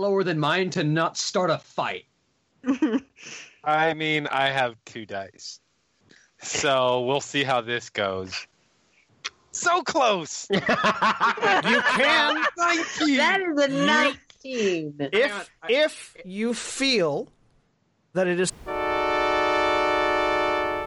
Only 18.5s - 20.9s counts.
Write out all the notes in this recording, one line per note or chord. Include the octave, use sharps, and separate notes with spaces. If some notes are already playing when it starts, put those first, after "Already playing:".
D#4 F#4 G#4 A4 D5